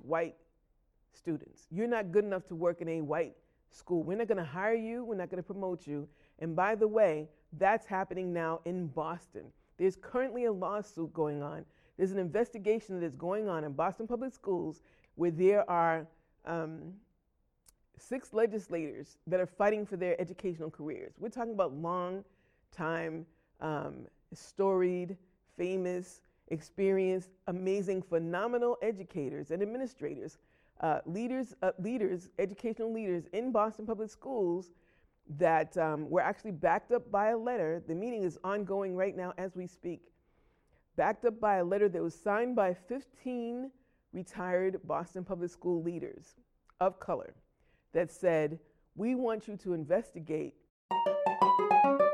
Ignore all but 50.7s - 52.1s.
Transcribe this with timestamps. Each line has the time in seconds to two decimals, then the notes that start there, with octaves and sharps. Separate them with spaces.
50.91 A#5
51.06 D5
51.26 A5
51.42 B5
51.59 G#4
51.71 G#5
51.84 C#4
51.99 D5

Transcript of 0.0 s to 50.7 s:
white students. You're not good enough to work in a white school. We're not going to hire you. We're not going to promote you. And by the way, that's happening now in Boston. There's currently a lawsuit going on. There's an investigation that is going on in Boston Public Schools where there are um, six legislators that are fighting for their educational careers. We're talking about long time, um, storied, famous, experienced, amazing, phenomenal educators and administrators, uh, leaders, uh, leaders, educational leaders in Boston Public Schools that um, were actually backed up by a letter. The meeting is ongoing right now as we speak. Backed up by a letter that was signed by 15 retired Boston Public School leaders of color that said, We want you to investigate